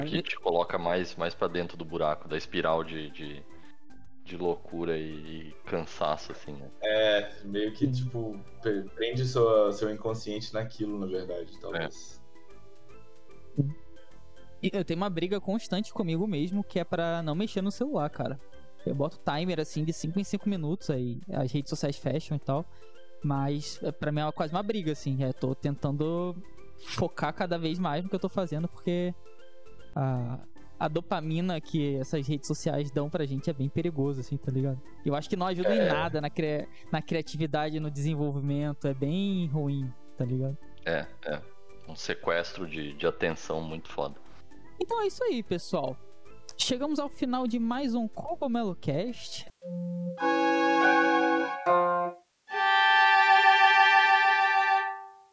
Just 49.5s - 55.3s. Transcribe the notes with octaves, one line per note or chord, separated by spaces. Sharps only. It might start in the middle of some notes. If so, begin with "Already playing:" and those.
F3
C#4 E4 B4 C#5 G#5
F#5 G5
F3
G4 A5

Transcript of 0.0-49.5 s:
que te coloca mais, mais para dentro do buraco, da espiral de, de, de loucura e, e, cansaço, assim, né? É, meio que, tipo, prende sua, seu inconsciente naquilo, na verdade, talvez. É. Eu tenho uma briga constante comigo mesmo, que é para não mexer no celular, cara. Eu boto timer, assim, de 5 em 5 minutos, aí as redes sociais fecham e tal. Mas, é, para mim, é quase uma briga, assim. Eu tô tentando focar cada vez mais no que eu tô fazendo, porque a, a dopamina que essas redes sociais dão pra gente é bem perigoso, assim, tá ligado? Eu acho que não ajuda é. em nada na, cri na criatividade, no desenvolvimento. É bem ruim, tá ligado? É, é. Um sequestro de, de atenção muito foda. Então é isso aí, pessoal. Chegamos ao final de mais um Cogumelo Cast.